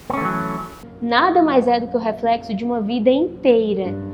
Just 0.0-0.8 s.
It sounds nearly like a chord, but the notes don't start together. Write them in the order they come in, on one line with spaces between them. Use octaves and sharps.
B3 C#4 A3 E3 F#3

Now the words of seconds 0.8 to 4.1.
nada mais é do que o reflexo de uma vida inteira